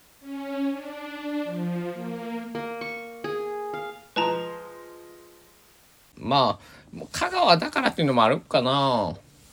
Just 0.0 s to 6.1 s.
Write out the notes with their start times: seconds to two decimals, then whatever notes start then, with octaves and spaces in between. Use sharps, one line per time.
0.20 C#4
0.71 D4
1.44 F3
1.93 A#3
2.55 A#3
2.81 C#6
3.24 G#4
3.74 F5
4.16 F3 G#3 B4 A5 A#5